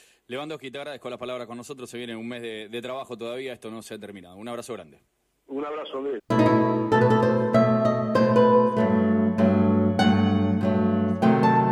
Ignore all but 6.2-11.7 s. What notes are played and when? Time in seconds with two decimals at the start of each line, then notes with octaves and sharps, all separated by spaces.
6.30 B2 A3 E4
6.39 D#4
6.46 E4
6.92 B2 A3 A4
7.01 B4
7.10 A4
7.22 C5
7.53 B2 A3 E5
7.85 D#5
8.15 B2 A3 C5
8.36 B4
8.77 G2 F#3 A3
9.38 G2 F#3 A3
9.99 G2 F#3 A3 F#5
10.61 G2 F#3 A3
11.22 C3 D#3 F#3 A3 G5
11.43 A5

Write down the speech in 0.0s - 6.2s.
Lewandowski, te agradezco las palabras con nosotros, se viene un mes de trabajo todavía, esto no se ha terminado. Un abrazo grande. Un abrazo, Andrés.